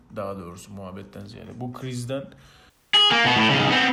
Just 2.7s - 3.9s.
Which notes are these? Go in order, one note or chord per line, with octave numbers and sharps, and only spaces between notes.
G#4
A#3
B2 B3
A2
B1 C#3
B3 C4